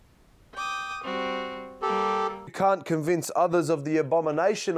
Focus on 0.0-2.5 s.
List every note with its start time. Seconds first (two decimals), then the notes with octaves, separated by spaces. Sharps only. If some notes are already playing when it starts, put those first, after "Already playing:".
0.55 G5 D6 D#6
1.03 G3 C4 F#4
1.82 G3 A#3 G4 A4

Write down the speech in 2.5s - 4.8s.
can't convince others of the abomination